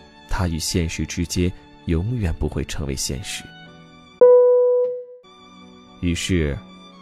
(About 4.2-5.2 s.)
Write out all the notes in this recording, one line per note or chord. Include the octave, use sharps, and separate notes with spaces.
B4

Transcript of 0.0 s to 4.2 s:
他与现实之间。永远不会成为现实。